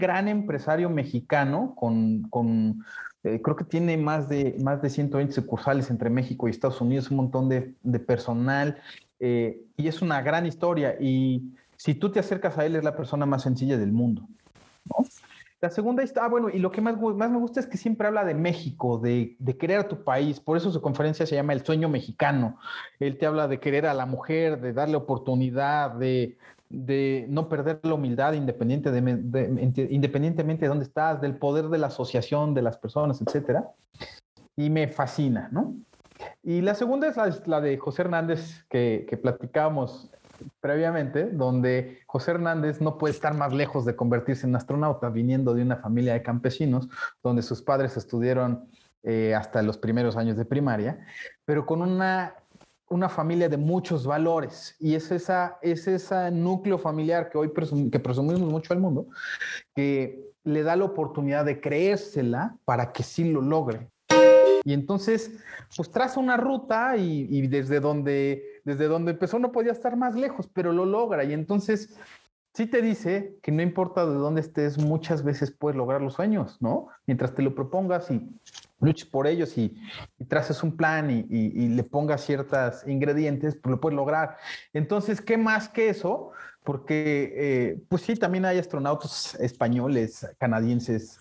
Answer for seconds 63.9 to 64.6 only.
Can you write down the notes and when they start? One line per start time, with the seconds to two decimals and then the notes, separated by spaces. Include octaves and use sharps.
64.10 D#4 C5
64.45 G4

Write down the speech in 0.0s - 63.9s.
gran empresario mexicano con, con eh, creo que tiene más de, más de 120 sucursales entre México y Estados Unidos, un montón de personal eh, y es una gran historia. Y si tú te acercas a él, es la persona más sencilla del mundo. La segunda está, ah, bueno, y lo que más, más me gusta es que siempre habla de México, de, de, querer a tu país. Por eso su conferencia se llama El sueño mexicano. Él te habla de querer a la mujer, de darle oportunidad, de, de no perder la humildad independiente de, independientemente de dónde estás, del poder de la asociación de las personas, etcétera. Y me fascina, ¿no? Y la segunda es la, de José Hernández que, que platicábamos previamente, donde José Hernández no puede estar más lejos de convertirse en astronauta, viniendo de una familia de campesinos, donde sus padres estudiaron eh, hasta los primeros años de primaria, pero con una, una familia de muchos valores. Y es, esa, es ese núcleo familiar que hoy que presumimos mucho al mundo, que le da la oportunidad de creérsela para que sí lo logre.